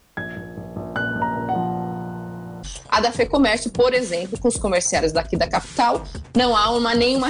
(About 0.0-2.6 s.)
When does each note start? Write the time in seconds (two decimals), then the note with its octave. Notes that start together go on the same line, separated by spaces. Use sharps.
0.17 A#1 G#6
0.36 A#1
0.57 A#1
0.76 A#1
0.96 A#2 F#6
1.15 A#1
1.22 A#5
1.35 A#2
1.49 F#5
1.55 F3